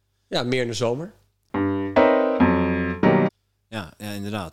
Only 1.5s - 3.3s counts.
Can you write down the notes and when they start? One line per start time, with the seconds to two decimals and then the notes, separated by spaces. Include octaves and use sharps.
1.54 G2
1.96 C4 D#4 A#4 B4 C#5 E5
2.40 F2 F#3
3.03 B2 D#3 F#3 G3 A#3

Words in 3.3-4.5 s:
Ja, ja inderdaad.